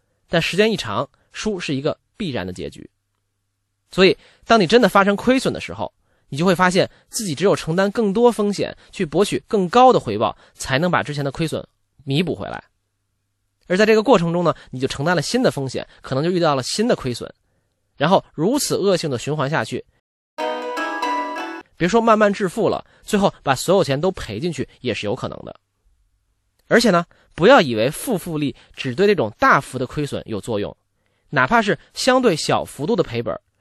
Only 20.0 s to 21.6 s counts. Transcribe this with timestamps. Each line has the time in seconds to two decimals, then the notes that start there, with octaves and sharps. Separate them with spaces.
20.38 F3 G#3 B3 D#4
20.62 B4
20.77 D#4 E4 G4 G#4
21.02 B2 F#3 D4 B5
21.36 E4 F#4 A5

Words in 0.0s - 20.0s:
但时间一长，输是一个必然的结局。所以，当你真的发生亏损的时候，你就会发现自己只有承担更多风险，去博取更高的回报，才能把之前的亏损弥补回来。而在这个过程中呢，你就承担了新的风险，可能就遇到了新的亏损，然后如此恶性的循环下去，